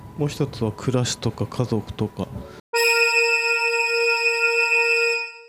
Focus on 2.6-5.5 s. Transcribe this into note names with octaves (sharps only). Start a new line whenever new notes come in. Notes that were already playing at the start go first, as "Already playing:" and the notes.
A#4 D#7 E7